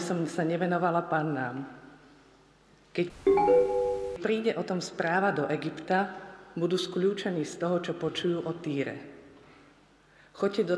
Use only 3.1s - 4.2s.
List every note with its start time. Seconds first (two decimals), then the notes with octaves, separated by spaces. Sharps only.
3.27 G4
3.37 G#5
3.48 B4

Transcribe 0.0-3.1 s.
som sa nevenovala pannám. Keď